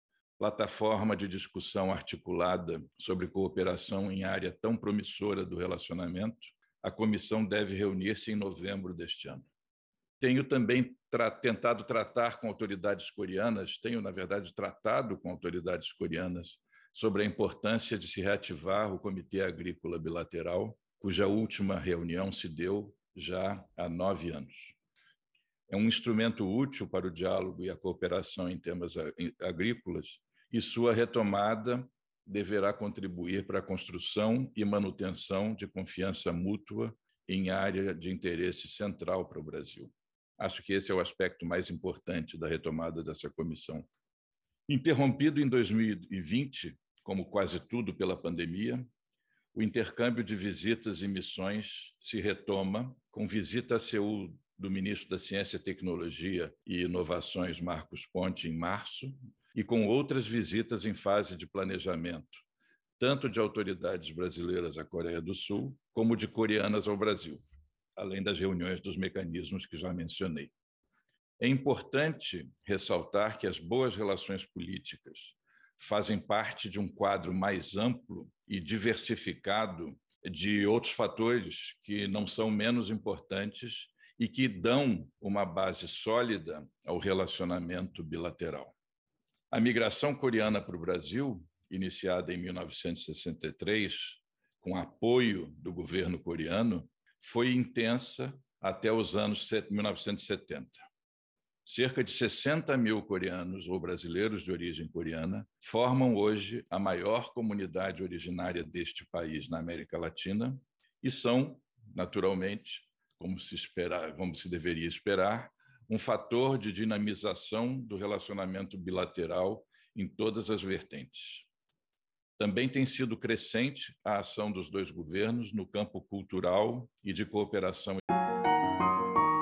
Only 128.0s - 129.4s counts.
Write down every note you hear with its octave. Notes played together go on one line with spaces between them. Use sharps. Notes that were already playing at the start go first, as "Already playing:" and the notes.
F#3 F5 G#5
A#3
D#3 F#5 A#5
F#2
F#3 C6 D#6
A#3
D#3 A#5 C#6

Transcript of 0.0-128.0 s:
Plataforma de discussão articulada sobre cooperação em área tão promissora do relacionamento, a comissão deve reunir-se em novembro deste ano. Tenho também tra tentado tratar com autoridades coreanas, tenho, na verdade, tratado com autoridades coreanas sobre a importância de se reativar o Comitê Agrícola Bilateral cuja última reunião se deu já há nove anos. É um instrumento útil para o diálogo e a cooperação em temas agrícolas, e sua retomada deverá contribuir para a construção e manutenção de confiança mútua em área de interesse central para o Brasil. Acho que esse é o aspecto mais importante da retomada dessa comissão. Interrompido em 2020, como quase tudo pela pandemia, o intercâmbio de visitas e missões se retoma com visita a Seul do ministro da Ciência, Tecnologia e Inovações, Marcos Ponte, em março, e com outras visitas em fase de planejamento, tanto de autoridades brasileiras à Coreia do Sul, como de coreanas ao Brasil, além das reuniões dos mecanismos que já mencionei. É importante ressaltar que as boas relações políticas fazem parte de um quadro mais amplo e diversificado de outros fatores que não são menos importantes e que dão uma base sólida ao relacionamento bilateral. A migração coreana para o Brasil, iniciada em 1963, com apoio do governo coreano, foi intensa até os anos 1970. Cerca de 60 mil coreanos ou brasileiros de origem coreana formam hoje a maior comunidade originária deste país na América Latina e são, naturalmente, como se, esperar, como se deveria esperar, um fator de dinamização do relacionamento bilateral em todas as vertentes. Também tem sido crescente a ação dos dois governos no campo cultural e de cooperação